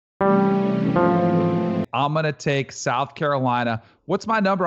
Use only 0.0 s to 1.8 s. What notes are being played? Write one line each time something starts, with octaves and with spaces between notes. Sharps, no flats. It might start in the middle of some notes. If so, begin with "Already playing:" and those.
C3 E3 G3 A3 C#4
G#2 E3 F3 A3 C4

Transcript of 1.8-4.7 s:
I'm going to take South Carolina. What's my number?